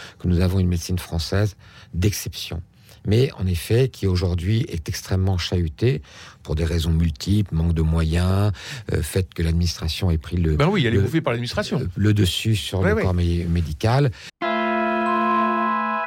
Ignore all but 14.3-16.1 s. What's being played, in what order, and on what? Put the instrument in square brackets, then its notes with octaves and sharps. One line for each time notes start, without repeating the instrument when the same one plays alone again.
[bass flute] A3 [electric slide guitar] F4 [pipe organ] B4 E5 G#5
[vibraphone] C6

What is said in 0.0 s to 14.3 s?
que nous avons une médecine française d'exception mais en effet qui aujourd'hui est extrêmement chahutée pour des raisons multiples, manque de moyens, euh, fait que l'administration ait pris le. Ben oui, elle est bouffée par l'administration. Le, dessus sur le ouais. corps mé- médical.